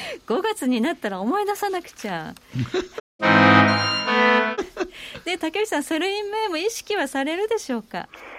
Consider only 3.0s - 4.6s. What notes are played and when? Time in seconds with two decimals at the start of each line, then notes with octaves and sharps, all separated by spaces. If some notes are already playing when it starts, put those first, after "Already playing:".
3.22 G#2 E3 C4 D#4
3.67 F6
4.06 A3 B3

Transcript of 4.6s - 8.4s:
で、竹内さん、 Sell in May も意識はされるでしょうか？